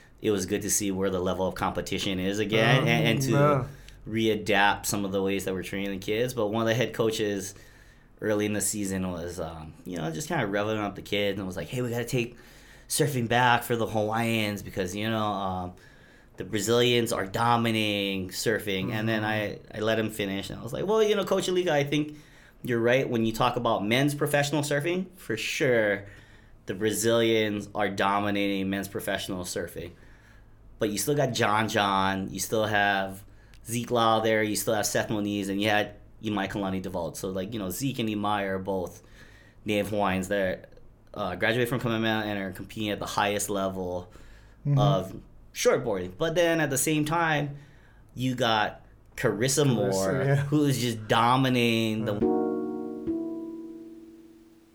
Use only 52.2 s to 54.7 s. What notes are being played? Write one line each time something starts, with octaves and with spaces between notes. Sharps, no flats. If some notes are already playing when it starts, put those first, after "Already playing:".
A#3 D4 D#4 F#4 A#4
E4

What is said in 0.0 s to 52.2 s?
it was good to see where the level of competition is again, Um, and, and to yeah. Readapt some of the ways that we're training the kids. But one of the head coaches early in the season was, um, you know, just kind of revving up the kids and was like, "Hey, we got to take surfing back for the Hawaiians because you know." Um, the Brazilians are dominating surfing. And then I, I let him finish. And I was like, well, you know, Coach Aliga, I think you're right. When you talk about men's professional surfing, for sure, the Brazilians are dominating men's professional surfing. But you still got John John. You still have Zeke Lau there. You still have Seth Moniz. And you had Imaikalani deVault. So, like, you know, Zeke and Imai are both native Hawaiians that uh, graduated from Kamehameha and are competing at the highest level mm-hmm. of shortboarding. But then at the same time, you got Carissa Moore, yeah. who is just dominating the uh-huh.